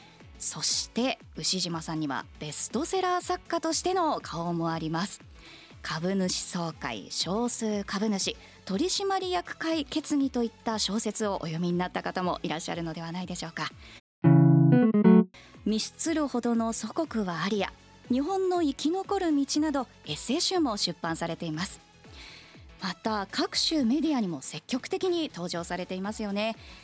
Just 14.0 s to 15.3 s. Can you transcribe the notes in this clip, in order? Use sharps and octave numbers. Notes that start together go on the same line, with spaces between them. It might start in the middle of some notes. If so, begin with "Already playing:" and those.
C#3 E3
B3
A3
G#3
F#3 A3